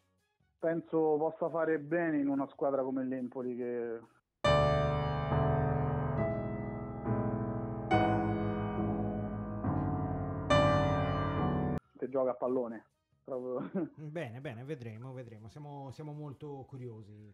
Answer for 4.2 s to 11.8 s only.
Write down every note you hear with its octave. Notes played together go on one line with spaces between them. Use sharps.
E1 D2 D3 D5
E1 D2 D3
B1 A2 G#3 E5
B1 A2 G#3
A1 G#2 E3 G#3 F#5
A1 G#2 E3 G#3
G#1 F#2 D3
G#1 F#2 D3 D5
E2 D3 F#3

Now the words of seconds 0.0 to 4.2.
Penso possa fare bene in una squadra come l'Empoli che,